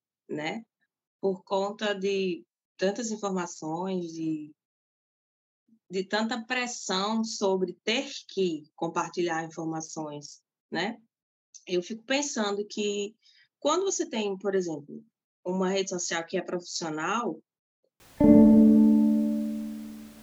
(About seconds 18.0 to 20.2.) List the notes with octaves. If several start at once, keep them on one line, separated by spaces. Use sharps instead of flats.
A3 D4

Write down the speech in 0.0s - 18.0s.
né, por conta de tantas informações, de de tanta pressão sobre ter que compartilhar informações, né? Eu fico pensando que quando você tem, por exemplo, uma rede social que é profissional,